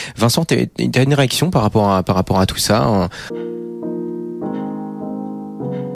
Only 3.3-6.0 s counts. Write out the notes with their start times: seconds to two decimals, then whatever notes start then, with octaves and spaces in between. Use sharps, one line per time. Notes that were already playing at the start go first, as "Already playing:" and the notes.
Already playing: F3 A#3 D#4
3.82 F3 A#3 D#4
4.41 D#3 G#3 C4
5.01 D#3 G#3 C4
5.60 C#3 F#3 B3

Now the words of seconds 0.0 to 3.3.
Vincent, tu as une réaction par rapport à, par rapport à tout ça, un,